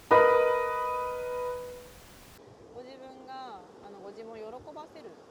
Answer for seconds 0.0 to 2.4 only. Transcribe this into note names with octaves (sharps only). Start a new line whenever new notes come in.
A#4 B4 D#5 B5